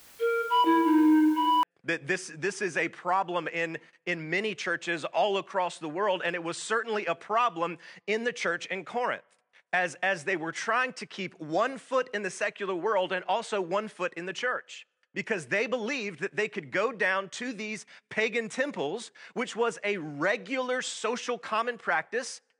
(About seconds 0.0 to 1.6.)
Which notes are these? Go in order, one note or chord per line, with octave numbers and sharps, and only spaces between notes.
A#4
B5
E4
D#4
B5